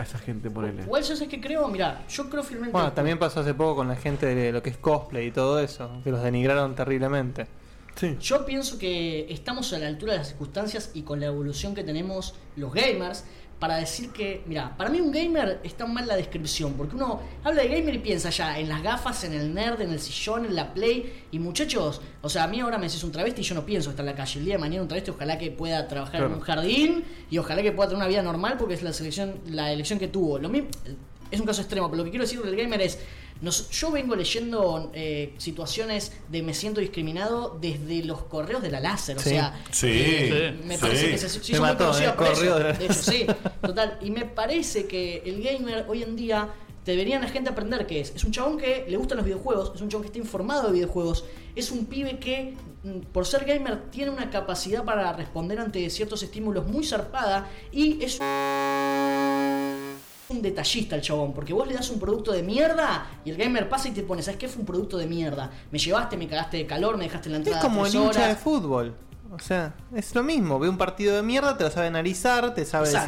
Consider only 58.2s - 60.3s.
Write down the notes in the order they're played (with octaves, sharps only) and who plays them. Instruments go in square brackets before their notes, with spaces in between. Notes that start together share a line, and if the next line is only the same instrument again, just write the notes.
[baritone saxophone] C#3 [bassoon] C#4